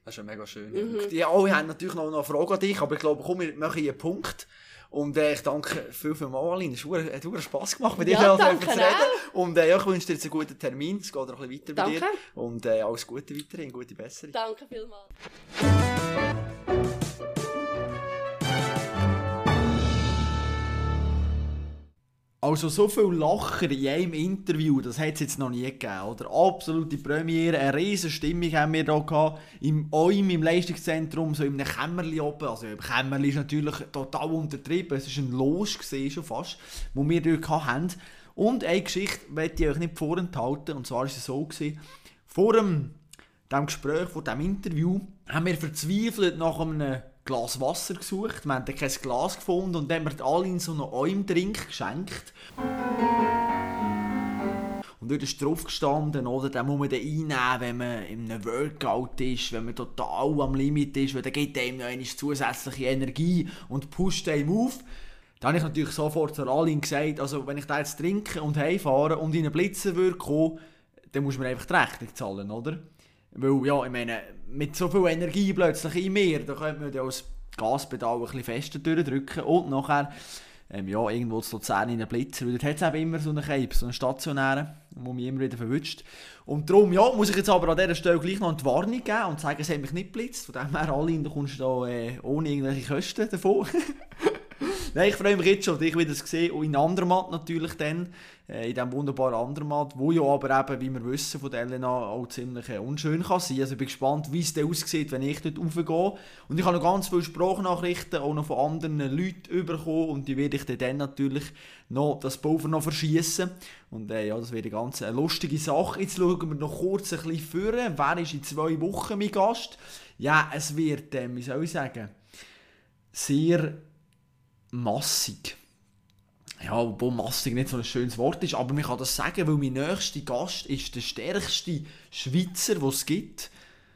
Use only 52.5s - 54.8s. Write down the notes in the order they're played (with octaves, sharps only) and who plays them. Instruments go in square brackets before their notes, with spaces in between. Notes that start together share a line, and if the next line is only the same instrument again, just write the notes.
[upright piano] D2 C4 C5
B3 B4
A#3
A#3 A#4
F#2 A#3 A#4
F#2
G#2
C4
A2 G3 G4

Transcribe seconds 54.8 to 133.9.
Und dort ist drauf gestanden, oder, den muss man dann einnehmen, wenn man in einem Workout ist, wenn man total am Limit ist, weil dann gibt einem noch einmal zusätzliche Energie und pusht einem auf. Da habe ich natürlich sofort zu Alin gesagt, also wenn ich da jetzt trinke und heimfahre und in einen Blitzer würde kommen, dann muss man einfach die Rechnung zahlen, oder? Weil, ja, ich meine, mit so viel Energie plötzlich in mir, da könnte man ja das Gaspedal ein bisschen fester durchdrücken und nachher, ähm, ja, irgendwo zu Luzern in einen Blitzer, weil dort hat es eben immer so einen Cape, so einen stationären, wo mich immer wieder verwünscht. Und darum, ja, muss ich jetzt aber an dieser Stelle gleich noch eine Warnung geben und sagen, es hat mich nicht blitzt, von dem her, Alin, du kommst da äh, ohne irgendwelche Kosten davon. Nein, ich freue mich jetzt schon, dich wieder zu sehen. Und in Andermatt natürlich dann, äh, in diesem wunderbaren Andermatt, wo ja aber eben, wie wir wissen von der Elena, auch ziemlich äh, unschön kann sein. Also ich bin gespannt, wie es dann aussieht, wenn ich dort raufgehe. Und ich habe noch ganz viele Sprachnachrichten auch noch von anderen Leuten bekommen und die werde ich dann, natürlich noch, das Pulver noch verschießen. Und äh, ja, das wird eine ganz äh, lustige Sache. Jetzt schauen wir noch kurz ein bisschen führen. Wer ist in zwei Wochen mein Gast? Ja, es wird, äh, wie soll ich sagen, sehr massig. Ja, obwohl massig nicht so ein schönes Wort ist, aber man kann das sagen, weil mein nächster Gast ist der stärkste Schweizer, den es gibt.